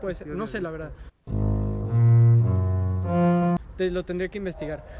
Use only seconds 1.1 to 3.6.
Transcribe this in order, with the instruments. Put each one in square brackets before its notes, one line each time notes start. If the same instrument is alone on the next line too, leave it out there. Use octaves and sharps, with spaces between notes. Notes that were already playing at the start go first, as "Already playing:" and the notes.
[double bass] G#1
A#2
F#2
F3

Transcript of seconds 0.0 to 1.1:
puede ser. No sé, la verdad.